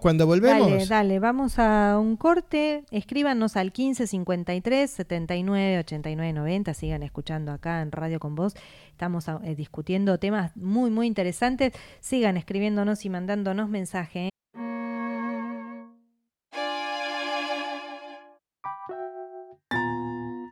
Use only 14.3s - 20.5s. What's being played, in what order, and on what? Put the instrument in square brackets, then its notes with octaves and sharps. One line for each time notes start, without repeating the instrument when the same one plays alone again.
[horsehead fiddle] A#3 C#5
[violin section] D4 F4 D5 G#5
[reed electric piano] G5 B5 D6
F#4 E5 G5
[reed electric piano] D#2 A#2 G#5 [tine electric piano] B3 F4 [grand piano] A#5 A6